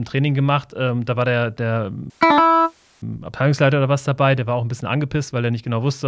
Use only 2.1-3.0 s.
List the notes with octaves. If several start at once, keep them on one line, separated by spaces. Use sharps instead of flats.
E4
D4
E4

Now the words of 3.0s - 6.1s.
Abteilungsleiter oder was dabei, der war auch ein bisschen angepisst, weil er nicht genau wusste,